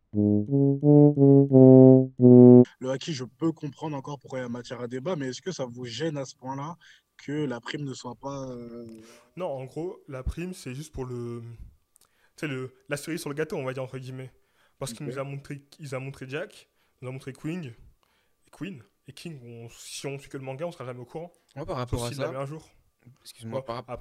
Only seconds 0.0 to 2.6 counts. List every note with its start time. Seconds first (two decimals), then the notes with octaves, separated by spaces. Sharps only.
0.15 G#2
0.49 C#3
0.83 D3
1.17 C#3
1.52 C3
2.21 B2